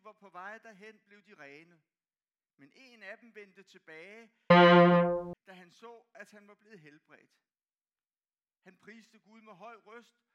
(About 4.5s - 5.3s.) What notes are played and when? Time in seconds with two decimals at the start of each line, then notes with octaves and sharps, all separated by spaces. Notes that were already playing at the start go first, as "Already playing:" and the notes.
Already playing: F3